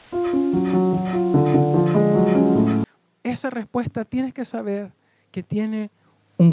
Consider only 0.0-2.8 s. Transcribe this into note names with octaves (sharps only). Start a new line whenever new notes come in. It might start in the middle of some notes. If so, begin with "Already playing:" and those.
F4
C#4
F#3
F#3
F#3
F4
D3
D3
F3
G#3
F#3
C#4
A2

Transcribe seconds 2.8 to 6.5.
esa respuesta tienes que saber que tiene un